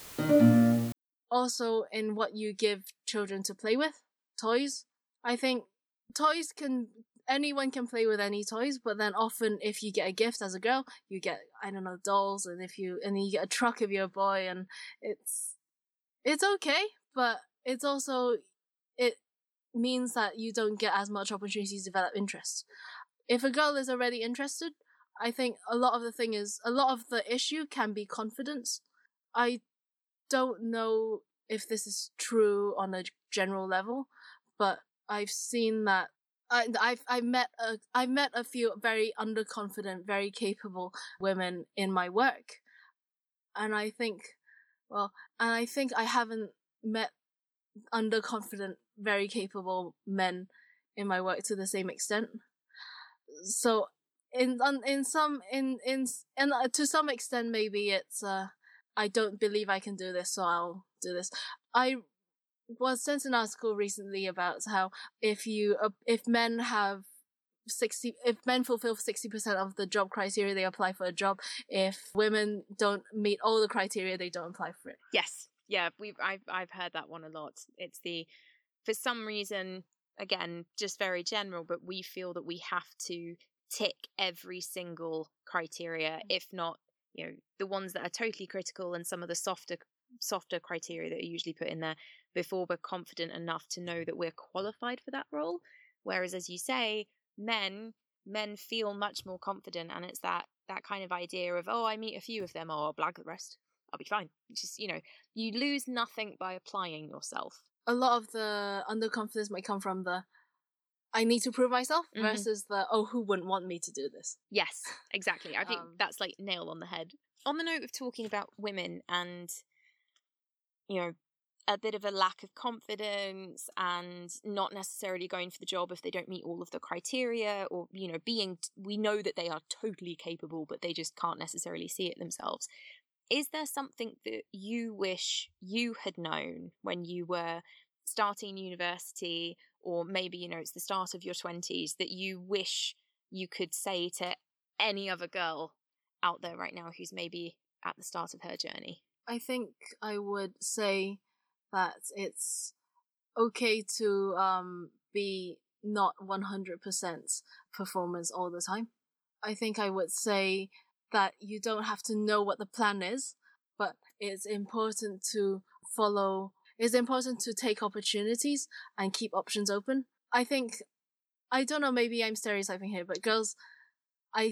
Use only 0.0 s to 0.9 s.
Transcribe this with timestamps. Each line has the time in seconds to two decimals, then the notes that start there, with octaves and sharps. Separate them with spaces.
0.18 D#3
0.29 D4
0.40 A#2